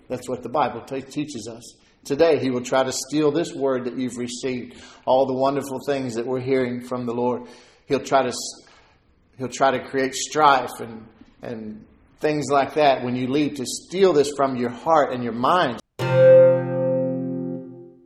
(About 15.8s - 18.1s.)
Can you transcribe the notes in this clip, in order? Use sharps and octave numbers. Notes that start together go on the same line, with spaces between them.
C3 F3